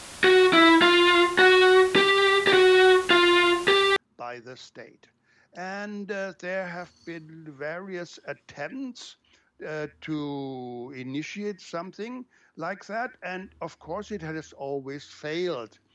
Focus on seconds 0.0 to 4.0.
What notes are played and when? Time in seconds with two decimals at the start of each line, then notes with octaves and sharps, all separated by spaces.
0.24 F#4
0.53 E4
0.82 F4
1.39 F#4
1.96 G4
2.47 G4
2.53 F#4
3.10 F4
3.68 G4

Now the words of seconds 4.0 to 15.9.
by the state. And uh, there have been various attempts uh, to initiate something like that. And of course it has always failed.